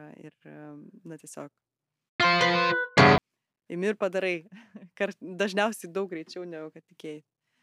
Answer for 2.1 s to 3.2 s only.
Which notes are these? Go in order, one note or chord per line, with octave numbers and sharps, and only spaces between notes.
F4 C5 C6 F6
B4 C6 B6 F#7
E2 G2 C#3 E5 F#5 B6 C7